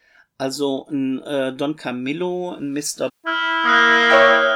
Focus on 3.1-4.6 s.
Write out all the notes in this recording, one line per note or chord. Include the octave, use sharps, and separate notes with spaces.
E4 F6
A#3 D#6 F6 F#6
C#5 E5 G5